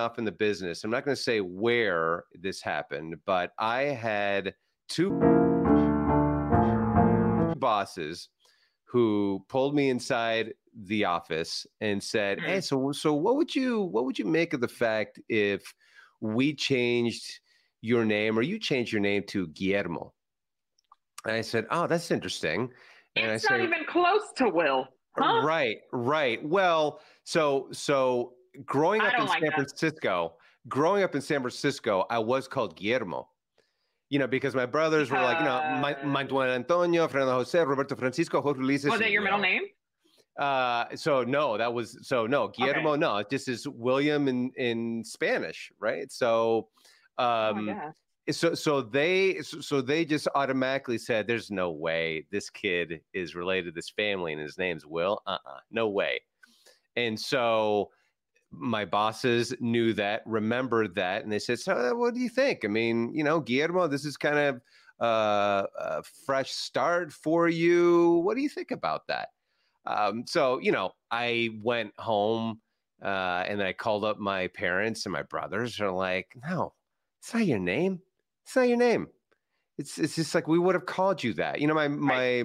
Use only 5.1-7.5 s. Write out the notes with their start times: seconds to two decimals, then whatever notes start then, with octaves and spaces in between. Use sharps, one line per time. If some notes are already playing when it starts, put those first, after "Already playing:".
Already playing: C#3 F3 A#3 E4
5.21 C#3 F3 A#3 E4 A#4
5.65 D2 D3 A3 D4
6.07 D2 D3 A3 D4
6.50 A#1 A2 F3 A#3
6.94 A#1 A2 F3 A#3
7.38 E3